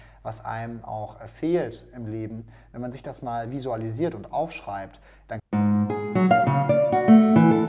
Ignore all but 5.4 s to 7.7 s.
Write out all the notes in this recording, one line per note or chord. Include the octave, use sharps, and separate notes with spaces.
G#2
G#4
F#3
F5
C#3
D5
F#4
A3
E3
A4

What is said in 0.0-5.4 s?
was einem auch fehlt im Leben, wenn man sich das mal visualisiert und aufschreibt, dann